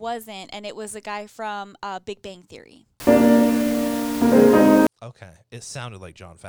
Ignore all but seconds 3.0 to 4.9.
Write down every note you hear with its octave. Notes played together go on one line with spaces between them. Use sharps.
A#3 D4
A#3
G#3 C4
C4 D#4